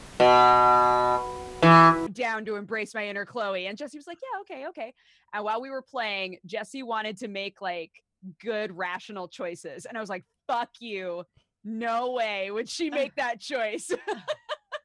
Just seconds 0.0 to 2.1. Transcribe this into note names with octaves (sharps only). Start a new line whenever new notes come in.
B2
E3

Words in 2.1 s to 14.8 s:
down to embrace my inner Chloe." And Jesse was like, "Yeah, okay, okay." And while we were playing, Jesse wanted to make like good, rational choices, and I was like, "Fuck you." No way would she make that choice.